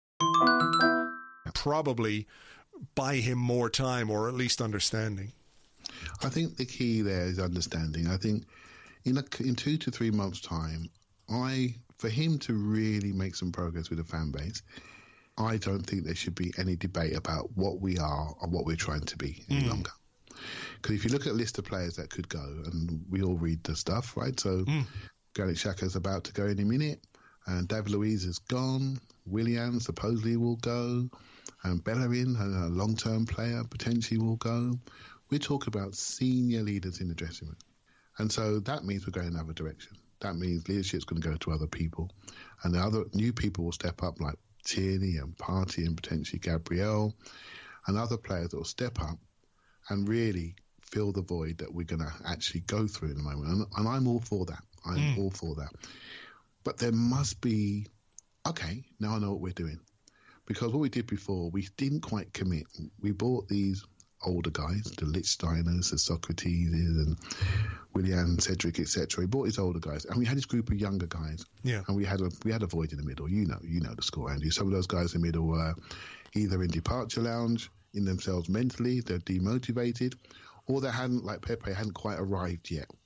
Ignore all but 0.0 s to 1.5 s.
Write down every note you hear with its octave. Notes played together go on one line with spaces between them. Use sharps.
E3 C6
D6
B3 E4
F#6
E3 E6
E6
B3 E4 G6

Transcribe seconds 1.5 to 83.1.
yeah. probably buy him more time or at least understanding? I think the key there is understanding. I think in a, in two to three months' time, I for him to really make some progress with the fan base, I don't think there should be any debate about what we are or what we're trying to be any mm. longer. Because if you look at a list of players that could go, and we all read the stuff, right? So mm. Granit Xhaka's about to go in a minute, and David Luiz is gone. Willian supposedly will go and Bellerin, a long term player, potentially will go. We're talking about senior leaders in the dressing room. And so that means we're going another direction. That means leadership's going to go to other people. And the other new people will step up, like Tierney and Partey and potentially Gabriel and other players that will step up and really fill the void that we're going to actually go through in the moment. And, and I'm all for that. I'm mm. all for that. But there must be, okay, now I know what we're doing because what we did before, we didn't quite commit. We bought these older guys, the Lichtsteiners, the Sokratis, and Willian Cedric, etc. We bought these older guys, and we had this group of younger guys. Yeah. and we had a we had a void in the middle. You know, you know the score, Andy. Some of those guys in the middle were either in departure lounge, in themselves mentally, they're demotivated, or they hadn't, like Pepe, hadn't quite arrived yet,